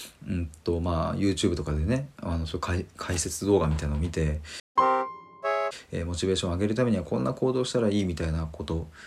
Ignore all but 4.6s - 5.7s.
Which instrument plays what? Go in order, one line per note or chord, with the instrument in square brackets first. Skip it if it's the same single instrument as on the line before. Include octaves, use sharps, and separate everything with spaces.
[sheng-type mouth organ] C4 G4 A#4 [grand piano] C6
[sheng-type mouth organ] G#4 C#5 E5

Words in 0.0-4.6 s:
うんとまあ、YouTube とかでねあのそう解解説動画みたいなのを見て、